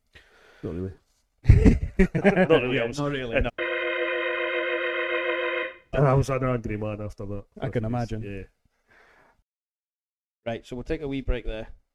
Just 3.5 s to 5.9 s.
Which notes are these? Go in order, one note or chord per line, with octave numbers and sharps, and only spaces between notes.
F4 B4 C5 D#5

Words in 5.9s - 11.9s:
I was an angry man after that. I can imagine. Yeah. Right, so we'll take a wee break there